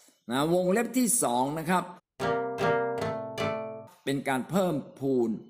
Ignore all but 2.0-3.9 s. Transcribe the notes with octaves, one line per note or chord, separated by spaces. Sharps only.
C3 G3 A#3
C3 G3 A#3 C5
A2 A3
A2 A3 D5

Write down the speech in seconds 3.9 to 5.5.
เป็นการเพิ่มพูน